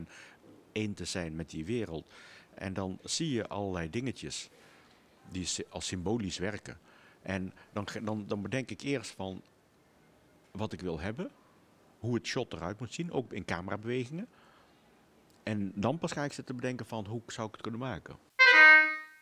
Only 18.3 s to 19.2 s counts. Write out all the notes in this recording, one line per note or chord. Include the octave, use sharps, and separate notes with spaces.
C5
B4
D#4